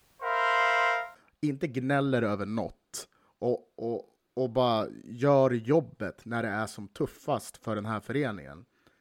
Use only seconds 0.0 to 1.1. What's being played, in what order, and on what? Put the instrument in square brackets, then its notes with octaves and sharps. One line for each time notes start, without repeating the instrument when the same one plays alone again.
[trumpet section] A#4 C5 E5 F5 B5 C6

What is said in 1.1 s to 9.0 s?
inte gnäller över något och, och, och bara gör jobbet när det är som tuffast för den här föreningen